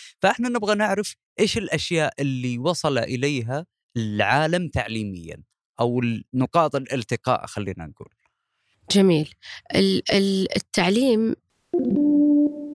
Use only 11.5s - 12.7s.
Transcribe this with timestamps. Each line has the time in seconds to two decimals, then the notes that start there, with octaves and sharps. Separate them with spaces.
11.74 F4
11.79 C4
11.85 B3
11.91 G3
11.96 D4